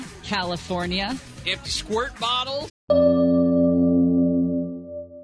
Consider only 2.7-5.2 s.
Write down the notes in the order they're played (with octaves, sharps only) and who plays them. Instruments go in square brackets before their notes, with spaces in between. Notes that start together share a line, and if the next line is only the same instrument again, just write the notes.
[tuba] F2 [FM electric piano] D5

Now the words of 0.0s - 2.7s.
steals California. soap? Empty squirt bottles.